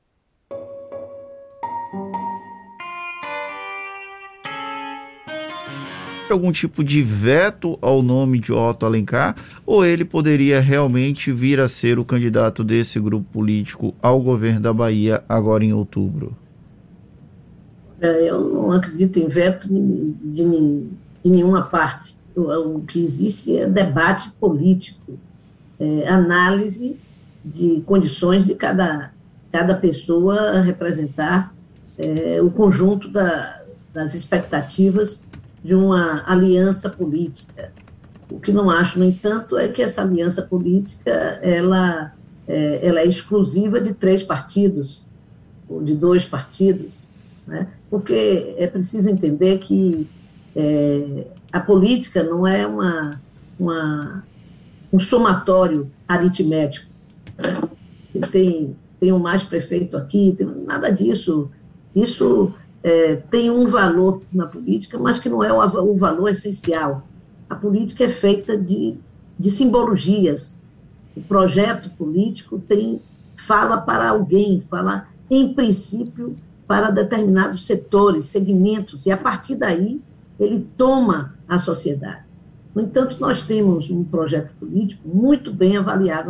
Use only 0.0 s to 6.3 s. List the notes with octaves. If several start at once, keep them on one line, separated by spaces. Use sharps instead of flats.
C#5
C#5
A#5
G3
A#5
F4
D4 B4
G4
C#4 G#4 A4
D#4
F4
C#3
F#2
A#4